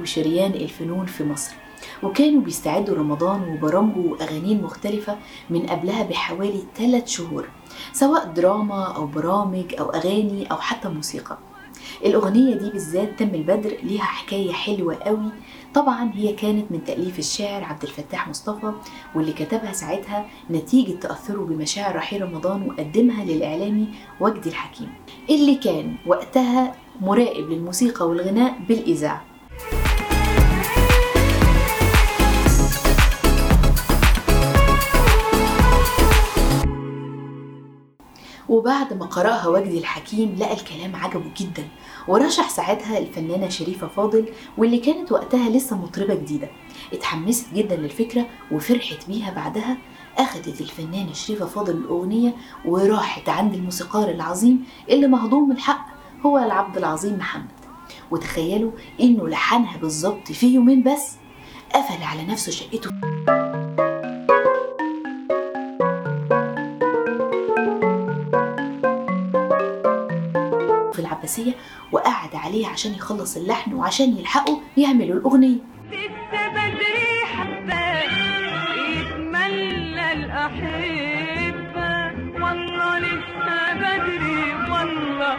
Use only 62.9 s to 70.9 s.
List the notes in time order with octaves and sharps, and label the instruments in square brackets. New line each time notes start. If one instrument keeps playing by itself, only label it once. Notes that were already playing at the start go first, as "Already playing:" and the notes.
Already playing: [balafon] G3
D#3
[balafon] C4 [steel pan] D5 E5
[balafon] D#3
[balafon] E4 [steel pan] C#5 D#5
[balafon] B3
[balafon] G#4 [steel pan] B4 C#5
[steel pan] C5
[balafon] B4
D#4
C4
[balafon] F#4 [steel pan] C#5 D#5
[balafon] C4
[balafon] F3 [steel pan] B4 C#5
[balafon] D3
[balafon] A#3 [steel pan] B4 C#5
[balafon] D4
[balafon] D#4 [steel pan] B4
[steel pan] A#4
[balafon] A#3 [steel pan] B4
[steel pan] C5
[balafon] F#4 [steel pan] A#4
[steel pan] A4
[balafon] A#3
[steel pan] G#4
[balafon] F#3 [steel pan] A4
[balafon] D3
[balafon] A#3 [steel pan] B4 C#5
[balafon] C#4
[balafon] A#3 [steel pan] C5
[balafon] F#3
[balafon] D4 [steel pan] C5
[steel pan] C#5 D#5
[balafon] G4
[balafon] A3 [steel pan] C5 D5
[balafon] E3
[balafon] D4 [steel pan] C5
[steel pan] A#4
[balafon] F4
[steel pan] A4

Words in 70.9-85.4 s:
في العباسية وقعد عليه عشان يخلص اللحن وعشان يلحقوا يعملوا الأغنية.